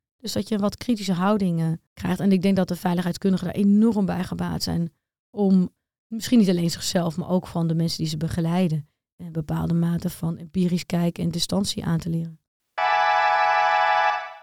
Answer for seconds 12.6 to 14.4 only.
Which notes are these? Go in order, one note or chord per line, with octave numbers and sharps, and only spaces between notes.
E5 F#5 G#5 A5 B5 D6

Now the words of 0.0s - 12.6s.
Dus dat je een wat kritische houdingen krijgt. En ik denk dat de veiligheidskundigen daar enorm bij gebaat zijn om misschien niet alleen zichzelf, maar ook van de mensen die ze begeleiden, een bepaalde mate van empirisch kijken en distantie aan te leren.